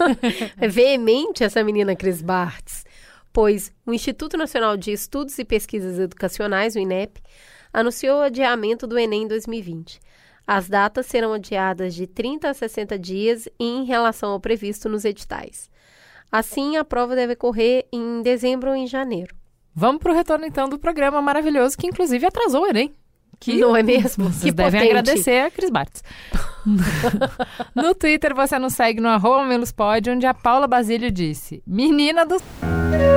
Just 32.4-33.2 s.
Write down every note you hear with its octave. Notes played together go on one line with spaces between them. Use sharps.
E2
D#5
C#5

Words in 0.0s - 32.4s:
é veemente essa menina Cris Bartz, pois o Instituto Nacional de Estudos e Pesquisas Educacionais, o INEP, anunciou o adiamento do Enem 2020. As datas serão adiadas de 30 a 60 dias em relação ao previsto nos editais. Assim, a prova deve ocorrer em dezembro ou em janeiro. Vamos para o retorno, então, do programa maravilhoso, que inclusive atrasou o Enem. Que não é mesmo? Vocês que devem potente. agradecer a Cris Bartz. no Twitter você nos segue no arroba melospod, onde a Paula Basílio disse Menina do